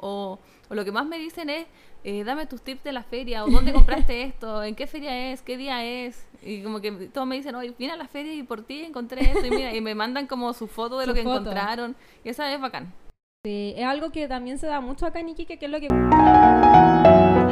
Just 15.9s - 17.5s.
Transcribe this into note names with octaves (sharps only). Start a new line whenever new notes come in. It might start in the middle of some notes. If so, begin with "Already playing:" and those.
Already playing: B1
D#4 A#5
G#5
F#5
G#5
A#3 F#5
G#5
E3 F#5
F#2 E5
B3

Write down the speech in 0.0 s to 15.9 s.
O, o lo que más me dicen es, eh, dame tus tips de la feria, o dónde compraste esto, en qué feria es, qué día es. Y como que todos me dicen, oye, vine a la feria y por ti encontré esto. Y mira, y me mandan como su foto de Su lo que foto. encontraron. Y esa es bacán. Sí, es algo que también se da mucho acá en Iquique, que es lo que